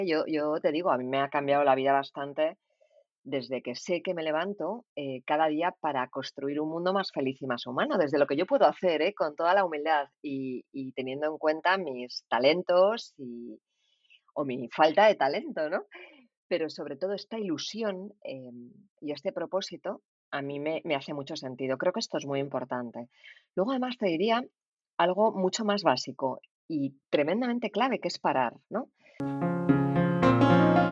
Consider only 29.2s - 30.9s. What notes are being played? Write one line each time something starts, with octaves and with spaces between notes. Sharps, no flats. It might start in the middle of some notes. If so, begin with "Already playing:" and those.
Already playing: C#3 C#4
F3
C#3
F3
A#2 C4
C#4
F3
D#4
F4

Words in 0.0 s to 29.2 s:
Yo, yo te digo, a mí me ha cambiado la vida bastante desde que sé que me levanto eh, cada día para construir un mundo más feliz y más humano, desde lo que yo puedo hacer, ¿eh? con toda la humildad y, teniendo en cuenta mis talentos y, o mi falta de talento, ¿no? pero sobre todo esta ilusión em, y este propósito a mí me, hace mucho sentido. Creo que esto es muy importante. Luego además te diría algo mucho más básico y tremendamente clave, que es parar, ¿no?